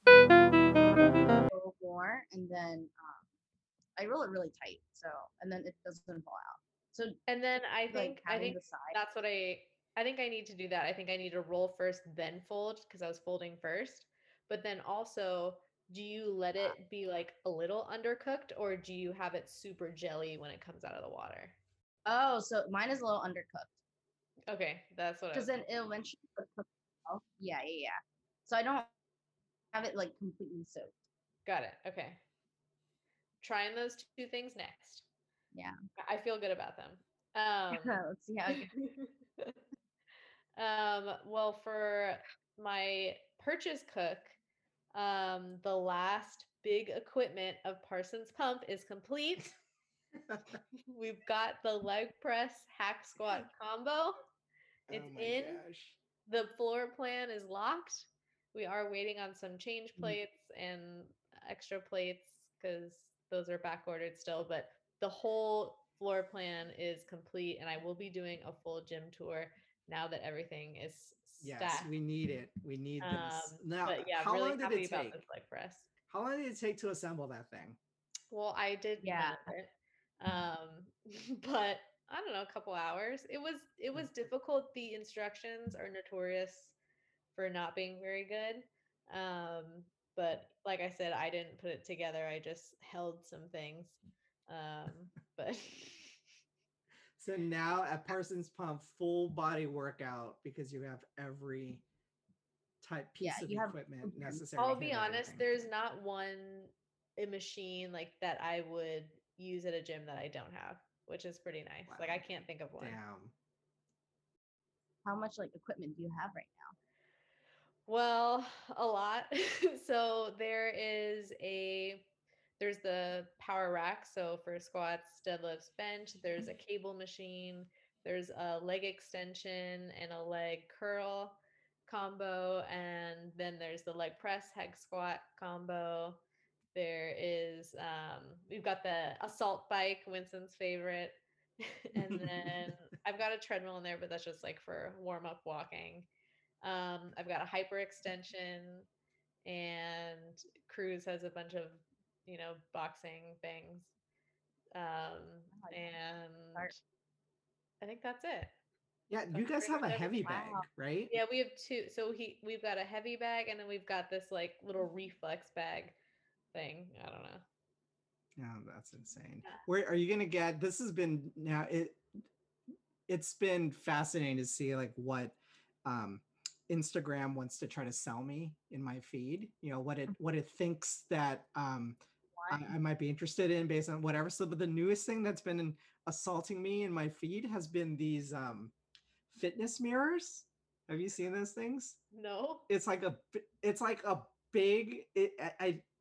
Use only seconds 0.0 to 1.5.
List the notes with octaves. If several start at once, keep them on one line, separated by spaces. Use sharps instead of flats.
E2 B2 G3 B4
F4
E4
D#4
E2 C3 E3 D#4
E4
A#3